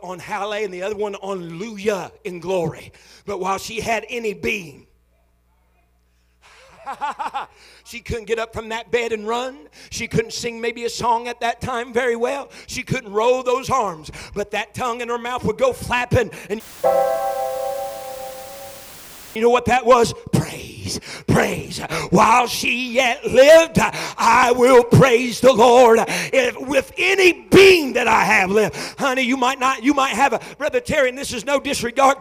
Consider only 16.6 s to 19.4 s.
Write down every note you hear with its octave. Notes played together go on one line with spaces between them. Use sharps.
C5 C#5 E5 G5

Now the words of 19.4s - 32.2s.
you know what that was? Praise, praise. While she yet lived, I will praise the Lord. If, with any being that I have left. Honey, you might not, you might have a, Brother Terry, and this is no disregard